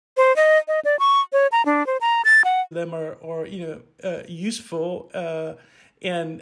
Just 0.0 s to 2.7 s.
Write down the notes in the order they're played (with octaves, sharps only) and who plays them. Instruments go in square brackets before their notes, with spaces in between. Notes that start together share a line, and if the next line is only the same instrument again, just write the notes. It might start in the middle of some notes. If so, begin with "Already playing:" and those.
[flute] C5
D#5
D#5
D5
C#6
C#5
A#5
D4
C5
A#5
A6
F#5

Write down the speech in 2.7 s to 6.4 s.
them are are you know uh, useful uh, and